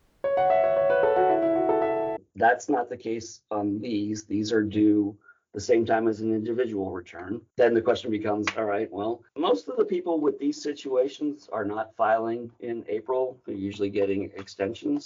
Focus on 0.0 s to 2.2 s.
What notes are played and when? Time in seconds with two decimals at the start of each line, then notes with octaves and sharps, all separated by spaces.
0.24 C#5
0.37 F#5
0.50 E5
0.64 C#5
0.76 C#5
0.90 B4
1.03 A4
1.16 F#4
1.29 E4
1.42 E4
1.56 F#4
1.69 A4
1.82 E5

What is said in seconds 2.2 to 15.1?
that's not the case on these. These are due the same time as an individual return. Then the question becomes all right, well, most of the people with these situations are not filing in April. They're usually getting extensions.